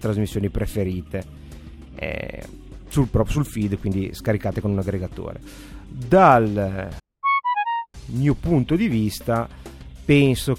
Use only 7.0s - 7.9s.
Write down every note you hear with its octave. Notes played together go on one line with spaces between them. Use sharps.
C#6
B5
G#5
A#5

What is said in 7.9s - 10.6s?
mio punto di vista, penso